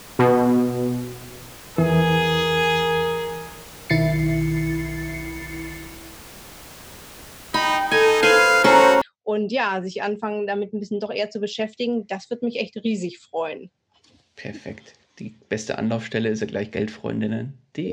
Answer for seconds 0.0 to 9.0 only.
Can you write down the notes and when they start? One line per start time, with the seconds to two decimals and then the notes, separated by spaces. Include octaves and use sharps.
0.19 B2
1.78 E2 E3 G#4 A#4
3.90 B1 D#3 E4 A6 C7 C#7
7.54 D#4 G5 B5
7.91 D#4 A4 G#5
8.23 B4 C5 F5 G#5
8.64 C#4 F#4 A4 C5 A#5